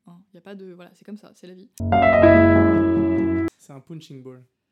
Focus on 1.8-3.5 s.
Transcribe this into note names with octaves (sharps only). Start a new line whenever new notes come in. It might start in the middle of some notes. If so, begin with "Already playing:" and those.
Already playing: F#1
F#2 F5
E5
F#1 D#5
E4 E5
G#3
F#2
F#2
F#2
F#2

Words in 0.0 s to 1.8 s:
Il y a pas de, voilà, c'est comme ça, c'est la vie.